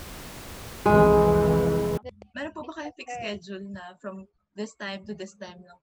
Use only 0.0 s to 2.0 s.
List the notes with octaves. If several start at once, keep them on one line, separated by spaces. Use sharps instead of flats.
C2 F2 E3 G#3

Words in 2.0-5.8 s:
Uh, Meron po ba kayo fixed schedule na from this time to this time lang